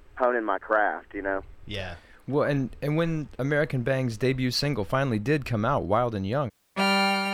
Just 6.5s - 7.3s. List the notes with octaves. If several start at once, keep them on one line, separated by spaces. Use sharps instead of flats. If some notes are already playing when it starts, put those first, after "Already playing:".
G3 G5 F6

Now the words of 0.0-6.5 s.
honing my craft. You know. Yeah. Well, and and when American Bang's debut single finally did come out, Wild and Young,